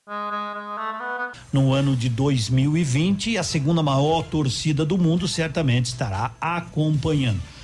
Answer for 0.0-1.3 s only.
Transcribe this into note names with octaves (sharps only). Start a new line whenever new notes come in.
G#3
G#3
G#3
A3
A3
B3
B3